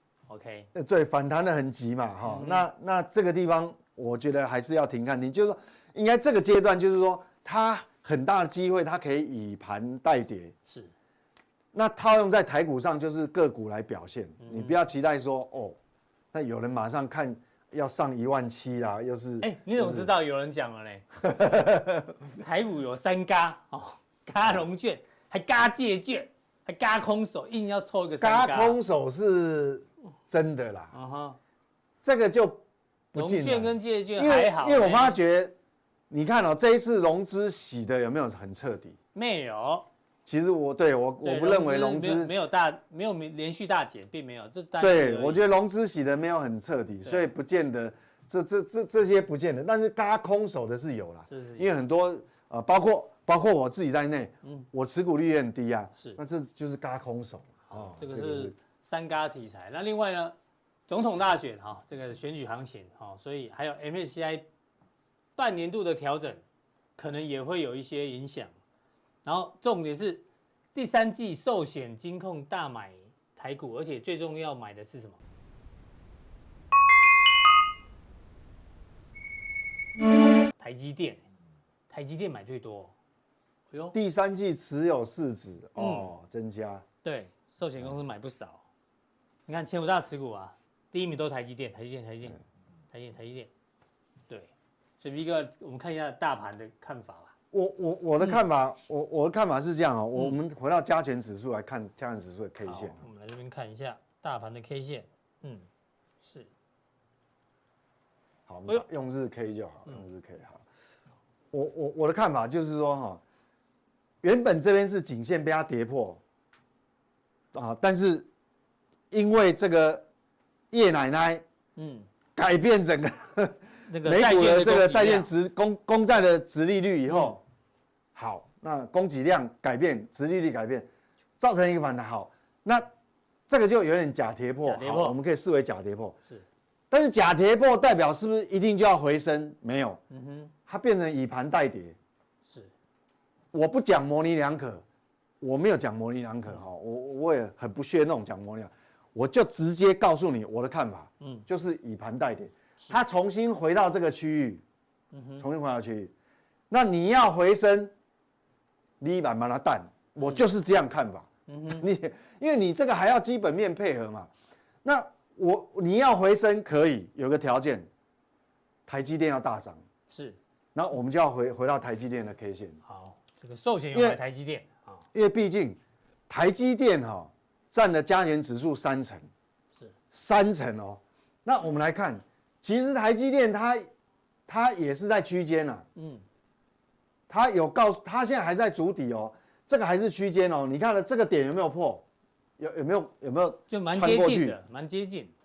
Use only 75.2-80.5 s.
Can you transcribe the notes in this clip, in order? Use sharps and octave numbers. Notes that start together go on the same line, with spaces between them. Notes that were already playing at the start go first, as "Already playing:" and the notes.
C#6
C7
D#7
F#7
D#6
C#7
A3 C#4 D4 D5